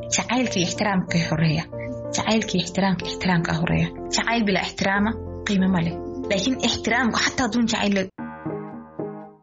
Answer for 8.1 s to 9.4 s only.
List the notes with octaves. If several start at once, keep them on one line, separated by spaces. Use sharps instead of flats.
D#2
D#3 G#3
D#2
D#3 G#3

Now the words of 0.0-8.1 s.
jacaylka iyo ixtiraamka horreeya jacaylka iyo ixtiraamka ixtiraamka horreeya jacayl bilaa ixtiraama qiimo ma leh laakiin ixtiraamku xataa haduun jacayl